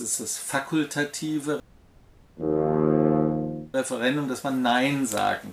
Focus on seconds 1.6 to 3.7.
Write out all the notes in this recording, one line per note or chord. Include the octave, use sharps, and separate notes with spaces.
D#2 F3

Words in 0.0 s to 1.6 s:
ist das fakultative